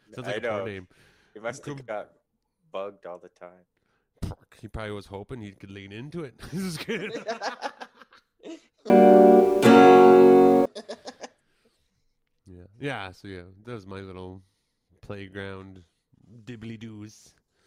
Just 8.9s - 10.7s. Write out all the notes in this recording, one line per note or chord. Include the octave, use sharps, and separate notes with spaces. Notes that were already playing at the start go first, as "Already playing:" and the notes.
Already playing: G3 A#3 D4 F#4
C#3 F#3 A#3 C#4 F#4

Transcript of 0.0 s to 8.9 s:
Sounds like a porn know. name. he must have got bugged all the time He probably was hoping he could lean into it. this is good.